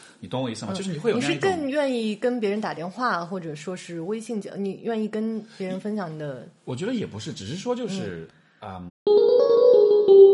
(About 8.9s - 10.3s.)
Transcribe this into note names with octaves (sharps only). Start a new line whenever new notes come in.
G#4
A#4
B4
C#5
A#4
B4
G#4
G#4
G4